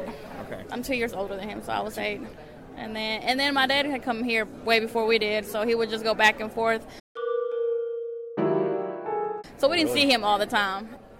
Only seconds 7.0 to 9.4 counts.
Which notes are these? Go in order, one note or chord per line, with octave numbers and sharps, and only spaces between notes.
A#4 B4 D6
A#4
D#3 F#3 E4 F4 G4 D5
G#4 A4 G#5